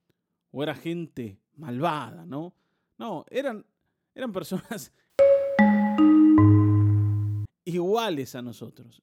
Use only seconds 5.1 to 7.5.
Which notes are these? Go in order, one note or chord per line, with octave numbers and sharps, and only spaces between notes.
C#5
G#3
D#4
G#2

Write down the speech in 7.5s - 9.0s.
iguales a nosotros.